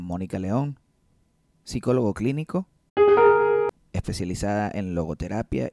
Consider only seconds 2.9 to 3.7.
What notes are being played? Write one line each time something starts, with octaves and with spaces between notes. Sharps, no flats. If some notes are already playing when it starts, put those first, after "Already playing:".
G#4
G#4
A#4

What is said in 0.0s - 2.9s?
Mónica León, psicólogo clínico,